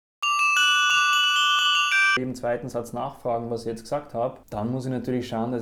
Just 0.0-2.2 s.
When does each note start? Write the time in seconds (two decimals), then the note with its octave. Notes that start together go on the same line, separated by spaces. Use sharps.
0.23 D6 F7
0.39 E7
0.57 F#6 F#7
0.90 D6 F7
1.13 F#7
1.24 F#6
1.36 G7
1.59 D6 F#7
1.75 F7
1.92 G6 D7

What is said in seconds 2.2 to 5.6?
jedem zweiten Satz nachfragen, was ich jetzt gesagt habe, dann muss ich natürlich schauen, dass